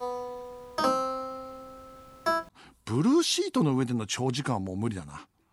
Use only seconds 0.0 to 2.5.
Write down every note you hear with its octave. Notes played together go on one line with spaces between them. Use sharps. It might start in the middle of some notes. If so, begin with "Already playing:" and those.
Already playing: B3
D#4
C4
E4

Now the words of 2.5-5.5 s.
ブルーシートの上での長時間はもう無理だな。